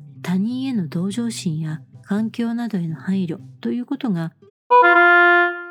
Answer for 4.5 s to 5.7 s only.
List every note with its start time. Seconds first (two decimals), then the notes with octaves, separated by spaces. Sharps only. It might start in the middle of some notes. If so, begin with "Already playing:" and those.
4.71 B4
4.83 F4
4.95 F4